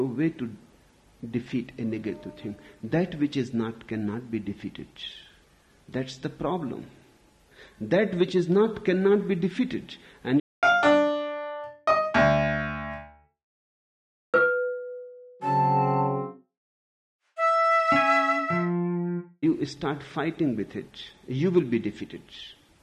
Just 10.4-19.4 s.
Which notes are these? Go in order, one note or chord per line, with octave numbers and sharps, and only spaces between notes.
F5
D4
D#5
D2
B4
C#3 F#3 C4 A5
E5
C#4 G#5
F3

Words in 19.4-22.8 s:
you start fighting with it, you will be defeated.